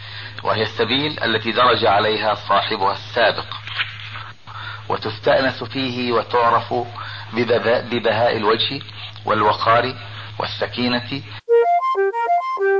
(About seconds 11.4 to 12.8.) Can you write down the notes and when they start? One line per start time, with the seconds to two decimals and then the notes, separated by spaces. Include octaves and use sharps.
11.48 A#4
11.64 F5
11.80 C6
11.95 G4
12.11 A#4
12.27 F5
12.42 C6
12.58 G4